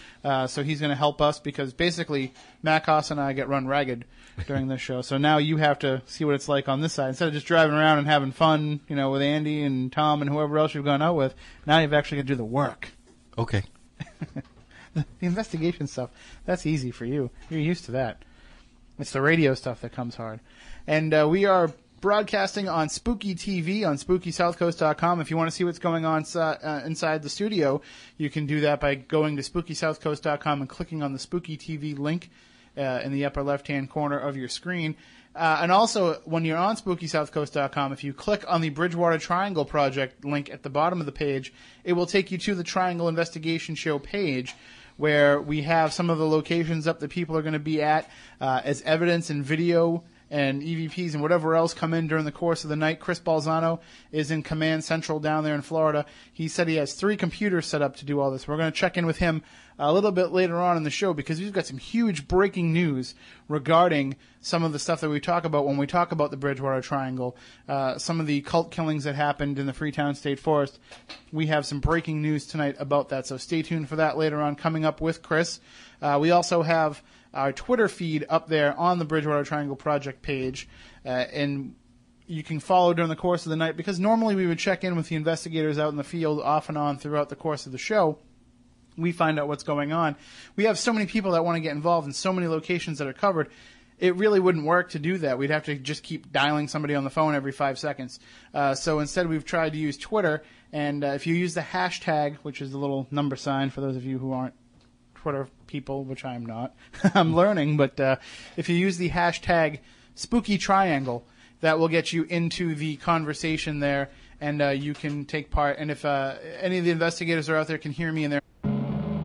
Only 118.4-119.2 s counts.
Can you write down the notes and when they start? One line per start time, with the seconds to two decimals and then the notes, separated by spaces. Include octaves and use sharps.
118.64 C#3 G#3 A#3
118.81 A3
118.89 D#2 F#3 G#3
119.02 G#3